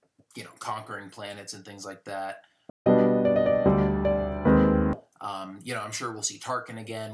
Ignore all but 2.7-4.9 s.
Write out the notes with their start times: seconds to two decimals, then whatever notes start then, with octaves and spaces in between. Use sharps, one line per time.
2.86 B2 G3 B3 D4 D#5
3.25 D5
3.36 D#5
3.46 D5
3.65 D2 D3 G3
4.05 D5
4.45 D#2 D#3 G#3 C4 B4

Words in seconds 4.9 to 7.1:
Um, you know, I'm sure we'll see Tarkin again.